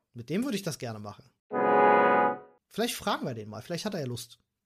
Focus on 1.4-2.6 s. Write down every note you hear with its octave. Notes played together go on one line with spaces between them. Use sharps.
A#1 C#3 F#3 G#3 B3 G#4